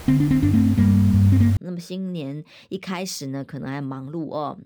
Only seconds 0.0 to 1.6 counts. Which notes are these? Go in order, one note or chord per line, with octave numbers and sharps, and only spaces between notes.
D3 C4
D4
C4
G2 D4
A3 C4
G2 G3 A#3
G2
C4
A#3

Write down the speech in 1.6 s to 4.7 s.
那么新年一开始呢，可能还忙碌哦。